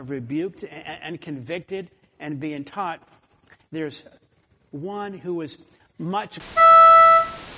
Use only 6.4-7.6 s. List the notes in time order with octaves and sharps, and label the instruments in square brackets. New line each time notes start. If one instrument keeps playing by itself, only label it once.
[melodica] E5